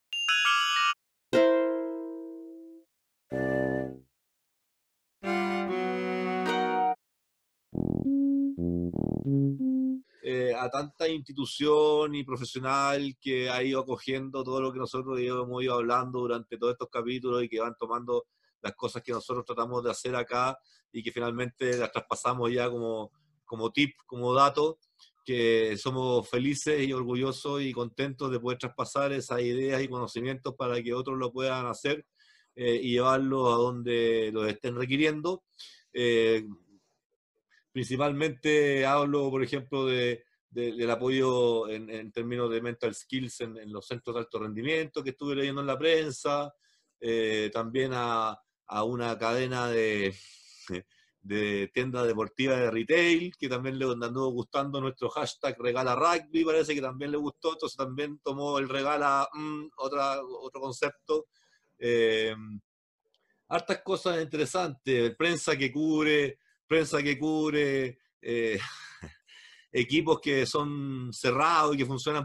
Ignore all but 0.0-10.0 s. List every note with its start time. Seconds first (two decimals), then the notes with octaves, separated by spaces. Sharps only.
0.13 F7
0.28 E6 F#6 G#6 D#7 F7 F#7
0.45 D6 F6 C#7 F#7 G7
0.61 F#7
0.75 A#6 F#7
1.33 E4 A#4 C5
3.32 C2 D5
5.24 G3 F4 F#5
5.69 F#3 B3 F#4
6.46 D#4 A#4 F#5
7.74 E1
8.05 C#4
8.58 F2
8.93 D#1
9.25 C#3
9.60 C4